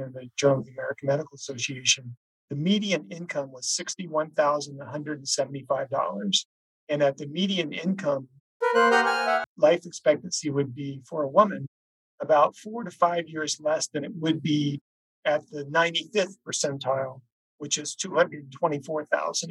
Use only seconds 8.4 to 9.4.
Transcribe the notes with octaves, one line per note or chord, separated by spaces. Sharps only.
A#4 B4
A#3 C5 F#6
G4 F#5 A#5 D#6 F6 G6
G#5 F6
E5 F#5